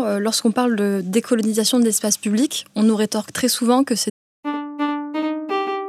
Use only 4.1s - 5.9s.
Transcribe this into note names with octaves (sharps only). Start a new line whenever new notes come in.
D4
D4
D#4
G4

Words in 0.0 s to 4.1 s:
Euh, lorsqu'on parle de décolonisation de l'espace public, on nous rétorque très souvent que c'est